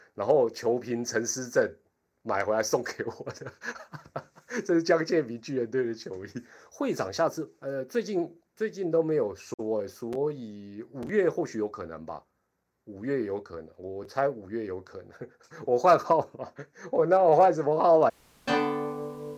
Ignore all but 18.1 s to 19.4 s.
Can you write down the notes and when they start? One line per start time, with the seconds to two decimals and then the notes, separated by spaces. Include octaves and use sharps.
18.47 D3 B3 D5 G5 A5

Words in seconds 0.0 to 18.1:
然后球评陈思正买回来送给我的，这是江建民巨人队的球衣。会长下次呃最近最近都没有说，所以五月或许有可能吧，五月有可能，我猜五月有可能。我换号码，我那我换什么号码？